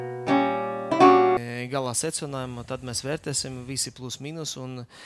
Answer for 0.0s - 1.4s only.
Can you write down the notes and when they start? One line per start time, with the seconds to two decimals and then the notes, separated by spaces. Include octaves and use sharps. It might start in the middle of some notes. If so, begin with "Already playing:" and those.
Already playing: B2 A#3
0.27 A#2 G3 C#4
0.91 E4
1.00 A#2 G3 C#4 D4 F#4